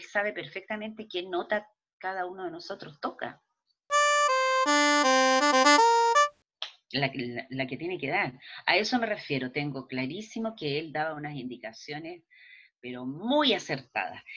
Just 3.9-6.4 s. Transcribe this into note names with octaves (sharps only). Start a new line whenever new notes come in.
D5
C5
D4
C4
D4
C4
D4
A#4
D5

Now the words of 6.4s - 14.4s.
la, la, que tiene que dar. A eso me refiero, tengo clarísimo que él daba unas indicaciones, pero muy acertadas.